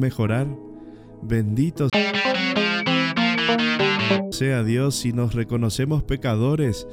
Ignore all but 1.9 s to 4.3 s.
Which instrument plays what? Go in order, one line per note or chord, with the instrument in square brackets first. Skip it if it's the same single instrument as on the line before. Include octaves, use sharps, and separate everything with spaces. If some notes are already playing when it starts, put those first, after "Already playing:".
[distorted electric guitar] G3 [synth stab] G#3
[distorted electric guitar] G3
[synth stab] C4
[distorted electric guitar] F#3
[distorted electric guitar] F3 [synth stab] G#3
[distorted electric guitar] E3 [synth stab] C4
[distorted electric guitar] F3 [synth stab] A#3
[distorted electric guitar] E3
[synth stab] A#3
[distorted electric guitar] D#3
[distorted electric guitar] D3 [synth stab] G3
[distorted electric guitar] A2
[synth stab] G3